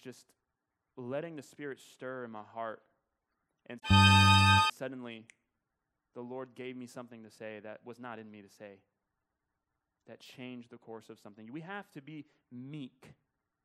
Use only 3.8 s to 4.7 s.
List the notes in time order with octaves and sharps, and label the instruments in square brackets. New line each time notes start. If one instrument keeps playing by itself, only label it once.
[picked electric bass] G2 [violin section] A5 D#6 G6